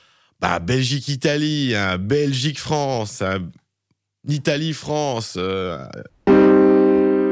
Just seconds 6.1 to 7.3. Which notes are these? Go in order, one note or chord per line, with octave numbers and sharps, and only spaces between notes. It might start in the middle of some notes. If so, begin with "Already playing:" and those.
G3 C4 D#4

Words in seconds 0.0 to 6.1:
bah, Belgique-Italie, hein, Belgique-France, hein, Italie-France, euh,